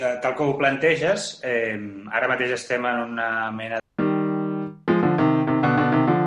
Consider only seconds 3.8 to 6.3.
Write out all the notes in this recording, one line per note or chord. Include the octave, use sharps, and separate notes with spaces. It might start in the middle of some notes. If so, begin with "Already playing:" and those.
D#3 G3
F3 G#3
D3 F3
C3 D#3
C3 D#3
B2 D3
B2 D3
C3 D#3
D3 F3